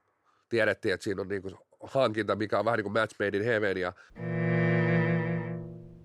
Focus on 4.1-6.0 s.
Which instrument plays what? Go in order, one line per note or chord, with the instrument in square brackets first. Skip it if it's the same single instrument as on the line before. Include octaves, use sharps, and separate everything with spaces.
[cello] A#2 E3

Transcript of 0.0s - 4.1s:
tiedettiin, että siinä on niin kuin hankinta, mikä on vähän niin kuin match made in heaven ja